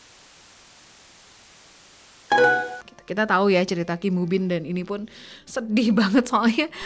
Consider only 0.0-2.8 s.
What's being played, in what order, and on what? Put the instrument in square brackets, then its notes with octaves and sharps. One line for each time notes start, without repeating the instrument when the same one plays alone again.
[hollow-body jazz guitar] G#5
B4
F#5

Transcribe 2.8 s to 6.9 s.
Kita, kita tahu ya cerita Kim Ubin dan ini pun sedih banget soalnya